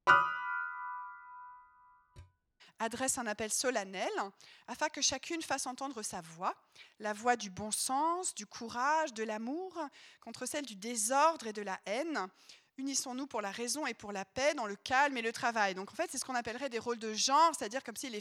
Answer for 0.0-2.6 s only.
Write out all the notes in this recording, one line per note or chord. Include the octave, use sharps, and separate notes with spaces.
B5 D6 D#6 F6 F#6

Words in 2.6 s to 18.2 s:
adressent un appel solennel afin que chacune fasse entendre sa voix, la voix du bon sens, du courage, de l'amour, contre celle du désordre et de la haine unissons-nous pour la raison et pour la paix dans le calme et le travail. Donc en fait, c'est ce qu'on appellerait des rôles de genre, c'est-à-dire comme si les